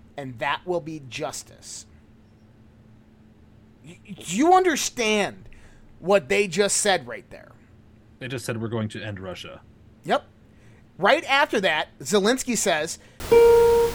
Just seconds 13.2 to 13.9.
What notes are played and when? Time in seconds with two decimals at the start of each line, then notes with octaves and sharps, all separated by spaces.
13.32 A#4